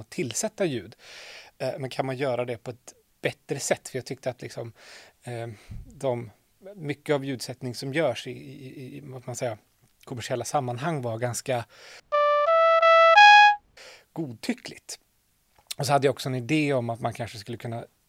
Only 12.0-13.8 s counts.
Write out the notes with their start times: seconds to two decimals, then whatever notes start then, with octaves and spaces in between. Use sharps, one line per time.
12.13 D5
12.46 E5
12.81 E5
13.15 G#5